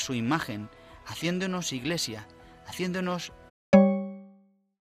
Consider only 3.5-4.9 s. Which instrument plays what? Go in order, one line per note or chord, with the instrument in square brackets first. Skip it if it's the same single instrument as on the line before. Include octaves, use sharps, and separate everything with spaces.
[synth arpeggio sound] G3 C#5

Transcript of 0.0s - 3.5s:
su imagen, haciéndonos iglesia, haciéndonos